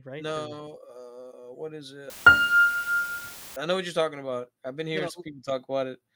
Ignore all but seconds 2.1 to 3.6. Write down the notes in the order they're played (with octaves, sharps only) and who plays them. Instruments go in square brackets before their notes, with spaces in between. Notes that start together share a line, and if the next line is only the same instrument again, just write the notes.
[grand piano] F6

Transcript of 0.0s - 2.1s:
Right? No. Uh, what is it?